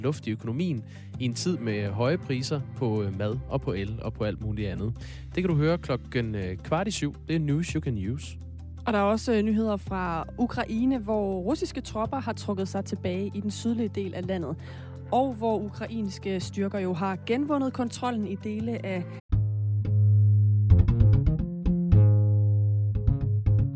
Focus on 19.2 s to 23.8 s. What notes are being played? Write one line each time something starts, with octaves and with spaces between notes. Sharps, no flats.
G#2
G#2
F2
G#2
A#2
G#2
C#3
D#3
F3
F3
G#2
G#2
C#3
G#2
G#2
C#3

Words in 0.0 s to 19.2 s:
luft i økonomien i en tid med høje priser på øh, mad og på el og på alt muligt andet. Det kan du høre klokken øh, kvart i syv. Det er News You Can Use. Og der er også øh, nyheder fra Ukraine, hvor russiske tropper har trukket sig tilbage i den sydlige del af landet. Og hvor ukrainske styrker jo har genvundet kontrollen i dele af